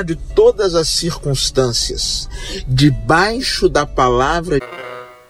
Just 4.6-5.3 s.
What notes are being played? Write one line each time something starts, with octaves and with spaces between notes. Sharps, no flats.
B2
A#2
F3
C3
B2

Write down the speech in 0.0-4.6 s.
de todas as circunstâncias, debaixo da palavra